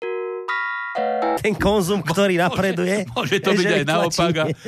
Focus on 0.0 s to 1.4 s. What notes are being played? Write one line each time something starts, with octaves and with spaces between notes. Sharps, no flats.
F#4 A#4
B5 C#6 D#6 F6 A#6 B6
A3 B4 C#5 D#5 F5 F#5
E4 B4 G5 G#5 E6